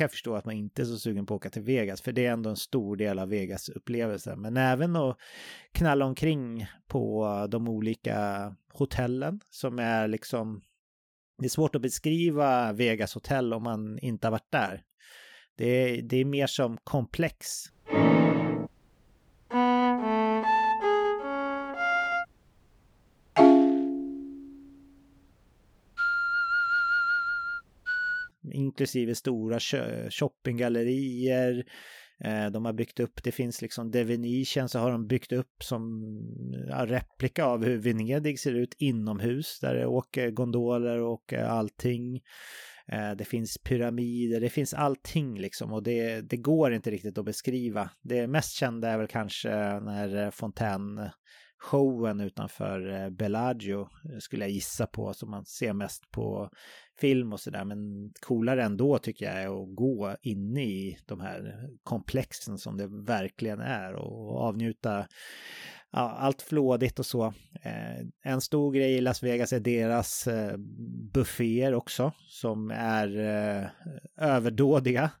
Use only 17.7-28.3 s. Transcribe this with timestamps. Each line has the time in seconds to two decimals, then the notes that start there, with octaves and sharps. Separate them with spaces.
17.89 D2 A#2 E3 C#4 D#4 A4
19.52 B3
20.00 A3
20.45 A5
20.82 G#4
21.21 C#4
21.76 F5
23.36 C#4 F4 G#4 E5 F5 G#5
25.97 F6
27.86 F#6